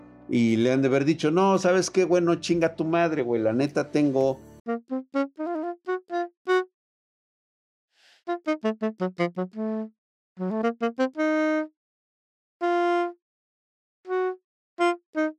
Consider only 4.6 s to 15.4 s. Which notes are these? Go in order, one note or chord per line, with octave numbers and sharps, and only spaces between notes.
A#3
C4
C#4
D#4
F4
D#4
F4
F#4
F4
F#4
F4
D#4
A3
A3
F#3
F3
F#3
A3
F#3
A3
A#3
A#3
C4
D#4
F4
F#4
F4
D#4